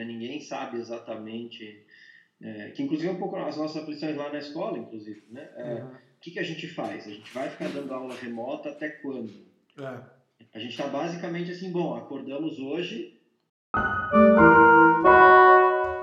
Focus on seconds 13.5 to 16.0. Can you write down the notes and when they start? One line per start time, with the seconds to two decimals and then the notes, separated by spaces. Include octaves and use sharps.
13.74 D#6 F#6
14.12 G3 A3 D5
14.37 E3 A#4 C6 F#6
15.04 F#4 C#5 D#5 B5